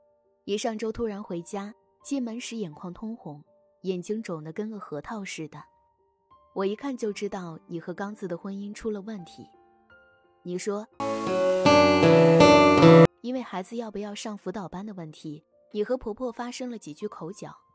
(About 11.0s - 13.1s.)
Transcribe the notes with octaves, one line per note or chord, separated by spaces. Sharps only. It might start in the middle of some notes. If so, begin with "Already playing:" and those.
Already playing: A2 C#4
F#3
F#2 D4
C#3 E3
F#2 D4
C#3 E3